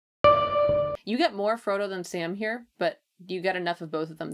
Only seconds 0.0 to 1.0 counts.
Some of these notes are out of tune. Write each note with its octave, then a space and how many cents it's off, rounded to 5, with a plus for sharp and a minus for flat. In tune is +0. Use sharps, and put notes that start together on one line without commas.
D5 +0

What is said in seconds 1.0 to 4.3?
You get more Frodo than Sam here, but you get enough of both of them